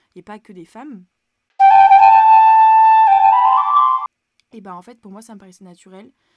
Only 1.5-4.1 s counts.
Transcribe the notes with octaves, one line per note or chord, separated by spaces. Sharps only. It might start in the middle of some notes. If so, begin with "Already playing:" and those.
G5
A5
G5
G5
A5
G5
A5
B5
C6
D6
C6